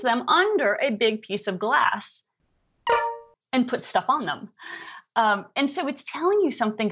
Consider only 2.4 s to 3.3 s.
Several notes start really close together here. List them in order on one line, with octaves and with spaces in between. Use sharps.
A#5 A#4 D5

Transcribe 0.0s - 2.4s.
them under a big piece of glass